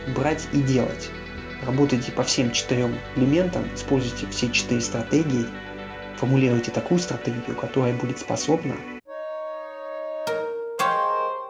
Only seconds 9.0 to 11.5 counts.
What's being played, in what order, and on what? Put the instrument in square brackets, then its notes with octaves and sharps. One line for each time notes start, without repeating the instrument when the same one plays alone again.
[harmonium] D#4 C#5
[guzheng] A#4
[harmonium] G#3 A#4 [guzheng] G4 C#5 F5 [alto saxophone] C5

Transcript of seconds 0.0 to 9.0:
брать и делать. Работайте по всем четырем элементам, используйте все четыре стратегии, формулируйте такую стратегию, которая будет способна